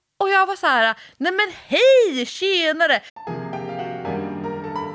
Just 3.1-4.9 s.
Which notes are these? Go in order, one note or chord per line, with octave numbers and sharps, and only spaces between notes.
A5
C3 F3 A#3 G#4 G#5
G4 G5
F5
F#4 F#5
F#2 D#3 G3 A#3 D4 G#4 G#5
A#4 A#5
A4 A5
B5